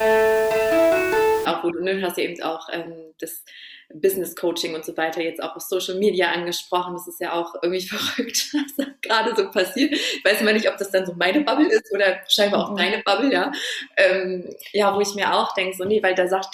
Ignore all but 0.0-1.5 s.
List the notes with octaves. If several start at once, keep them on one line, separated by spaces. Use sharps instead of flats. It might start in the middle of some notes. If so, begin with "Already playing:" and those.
Already playing: A3
A3
E4
F#4
A4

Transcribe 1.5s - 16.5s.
auch, wo du, ne, hast ja eben auch ähm, das Business Coaching und so weiter jetzt auch auf Social Media angesprochen. Das ist ja auch irgendwie verrückt, was gerade so passiert. Ich weiß immer nicht, ob das dann so meine Bubble ist oder scheinbar auch mhm. deine Bubble, ja. Ähm, ja, wo ich mir auch denke, so, nee, weil da sagt